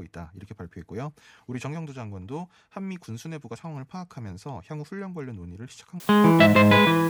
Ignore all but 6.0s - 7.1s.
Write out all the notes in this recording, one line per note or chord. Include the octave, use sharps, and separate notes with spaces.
G#3
E3
G#2 E5
G#2 C5
G#3 B4
E3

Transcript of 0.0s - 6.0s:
있다 이렇게 발표했고요. 우리 정경두 장관도 한미 군 수뇌부가 상황을 파악하면서 향후 훈련 관련 논의를 시작한